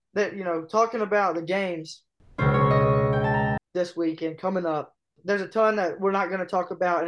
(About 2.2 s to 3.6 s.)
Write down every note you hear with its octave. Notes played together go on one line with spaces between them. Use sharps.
C#2 B2 G#3 C#4 C5
C#5
D#5
G5
A5
A#5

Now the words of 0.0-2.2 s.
that, you know, talking about the games